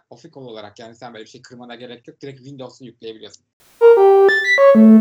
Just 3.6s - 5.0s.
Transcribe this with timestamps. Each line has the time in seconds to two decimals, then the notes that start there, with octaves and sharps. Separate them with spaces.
3.81 A#4
3.97 G4
4.29 A6
4.44 B6
4.58 C#5
4.75 A3